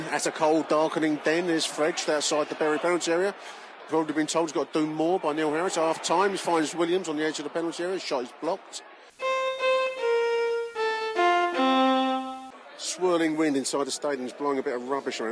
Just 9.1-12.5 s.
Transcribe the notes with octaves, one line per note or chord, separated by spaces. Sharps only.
C5
C5
A#4
A4
F4
C4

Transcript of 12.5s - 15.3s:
Swirling wind inside the stadium is blowing a bit of rubbish around.